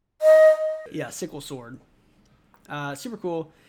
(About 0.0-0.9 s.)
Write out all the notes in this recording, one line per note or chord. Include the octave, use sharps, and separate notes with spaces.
D#5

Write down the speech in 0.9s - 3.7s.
Yeah, sickle sword. Uh, super cool.